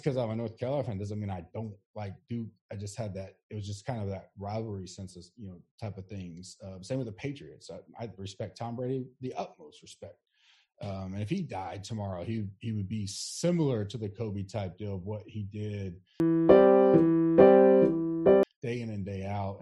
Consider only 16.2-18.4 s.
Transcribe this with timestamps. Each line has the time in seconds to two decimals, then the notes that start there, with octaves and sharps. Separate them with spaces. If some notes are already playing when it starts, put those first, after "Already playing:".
Already playing: E3
16.49 G3 C4 G4 D5
16.94 E3
17.38 G3 C4 G4 D5
17.82 E3
18.26 G3 C4 G4 D5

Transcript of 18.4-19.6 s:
day in and day out,